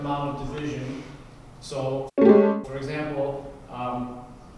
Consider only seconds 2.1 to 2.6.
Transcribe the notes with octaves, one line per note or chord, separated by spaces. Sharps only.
G#3 A3 C#4 G4